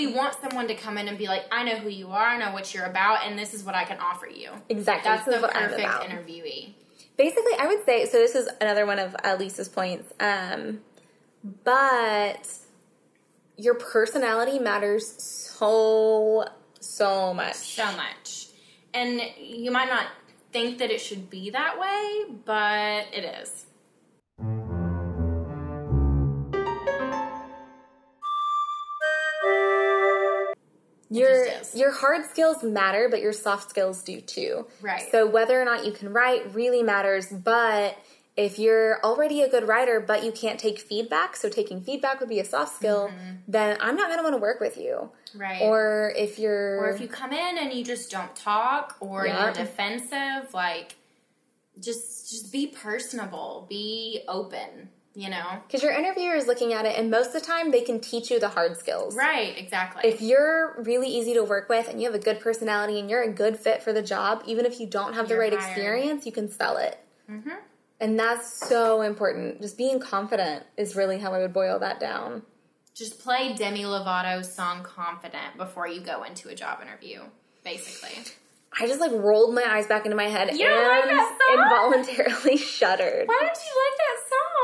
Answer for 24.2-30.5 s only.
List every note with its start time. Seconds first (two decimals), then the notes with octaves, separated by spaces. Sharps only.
24.39 A2
24.67 F2
25.14 E2
25.46 D3
25.88 C#2
26.53 G4
26.66 A#5
26.87 C#5
26.99 C4
27.12 A5
28.22 D6
29.00 D#5 G6
29.42 G4 D5 E5 D6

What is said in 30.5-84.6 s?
your your hard skills matter but your soft skills do too Right. so whether or not you can write really matters but If you're already a good writer, but you can't take feedback, so taking feedback would be a soft skill, mm-hmm. then I'm not going to want to work with you. Right. Or if you're. or if you come in and you just don't talk or Yeah. you're defensive, like just just be personable, be open, you know? Because your interviewer is looking at it, and most of the time they can teach you the hard skills. Right, exactly. If you're really easy to work with and you have a good personality and you're a good fit for the job, even if you don't have the You're right hired. experience, you can sell it. Mm-hmm. And that's so important. Just being confident is really how I would boil that down. just play Demi Lovato's song Confident before you go into a job interview, basically. I just like rolled my eyes back into my head You don't like and involuntarily shuddered. Why don't you like that song?